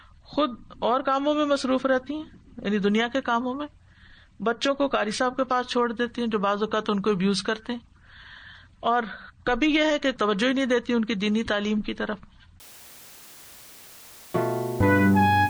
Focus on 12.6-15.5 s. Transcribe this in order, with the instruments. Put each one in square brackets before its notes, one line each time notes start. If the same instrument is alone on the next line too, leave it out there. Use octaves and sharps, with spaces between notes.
[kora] B2 A3 F4
[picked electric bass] G2 D4 [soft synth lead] G3 [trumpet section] B4
[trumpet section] G#5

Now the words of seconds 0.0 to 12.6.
خود اور کاموں میں مصروف رہتی ہیں یعنی دنیا کے کاموں میں۔ بچوں کو کاری صاحب کے پاس چھوڑ دیتی ہیں، جو بعض اوقات ان کو ابیوز کرتے ہیں۔ اور کبھی یہ ہے کہ توجہ ہی نہیں دیتی ان کی دینی تعلیم کی طرف۔